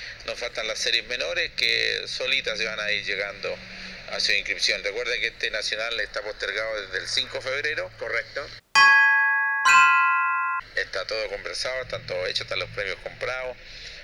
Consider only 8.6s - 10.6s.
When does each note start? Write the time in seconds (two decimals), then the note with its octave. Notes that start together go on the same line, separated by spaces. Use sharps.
8.75 A5 C#6 G#6 B6 D#7
9.65 C6 F6 G6 B6 D#7 E7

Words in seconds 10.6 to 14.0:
está todo conversado, están todos hechos, están los premios comprados.